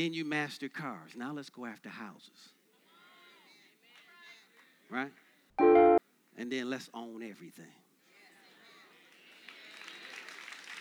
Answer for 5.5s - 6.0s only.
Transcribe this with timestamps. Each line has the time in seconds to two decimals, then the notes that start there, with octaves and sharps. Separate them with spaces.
5.59 D4 F4 A4 G5
5.75 F5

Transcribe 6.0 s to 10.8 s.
And then let's own everything.